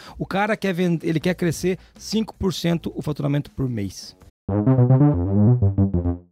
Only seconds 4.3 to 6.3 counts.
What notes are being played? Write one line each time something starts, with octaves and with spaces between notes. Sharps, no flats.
G2
G#2
C3
B2
C3
D3
F2
G2
G#2
B2
G2
G2
F2
F2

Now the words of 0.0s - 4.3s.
O cara quer vender, ele quer crescer 5% o faturamento por mês.